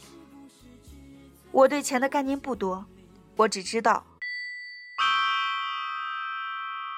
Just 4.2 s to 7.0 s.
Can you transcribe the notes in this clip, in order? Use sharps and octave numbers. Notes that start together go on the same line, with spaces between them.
B6
C#6 D#6 E6 G6 D7 G7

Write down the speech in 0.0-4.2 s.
我对钱的概念不多，我只知道